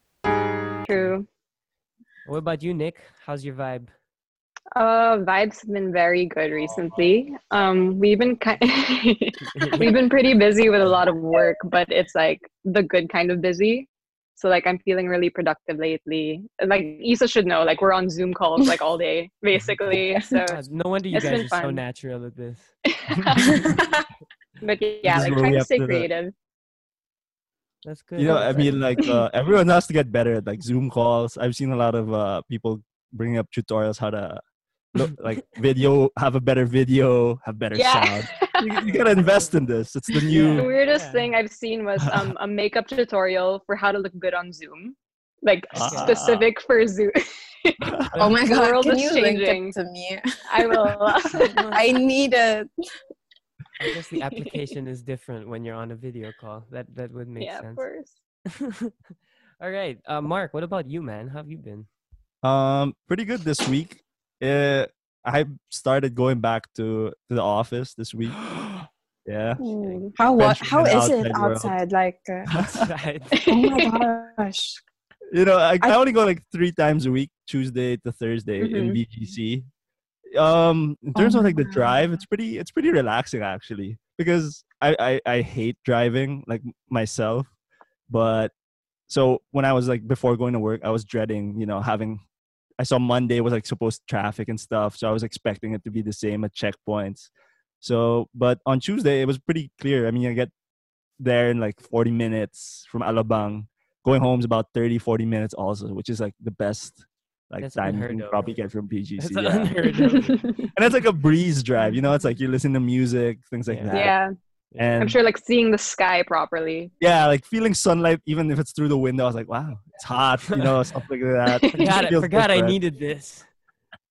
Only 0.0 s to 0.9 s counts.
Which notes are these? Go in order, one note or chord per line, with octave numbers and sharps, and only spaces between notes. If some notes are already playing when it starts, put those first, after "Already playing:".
G#2 G3 G#4